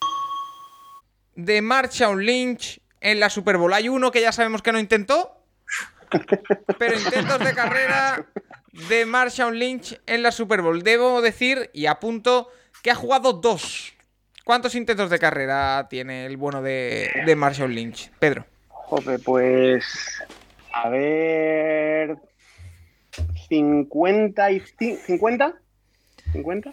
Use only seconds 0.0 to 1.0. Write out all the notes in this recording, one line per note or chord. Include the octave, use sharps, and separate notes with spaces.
C#6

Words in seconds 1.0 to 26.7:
de Marshawn Lynch en la Super Bowl. Hay uno que ya sabemos que no intentó, pero intentos de carrera de Marshawn Lynch en la Super Bowl. Debo decir, y apunto, que ha jugado dos. ¿Cuántos intentos de carrera tiene el bueno de, de Marshawn Lynch? Pedro. Joder, pues. A ver. 50 y. ci- ¿50? ¿50?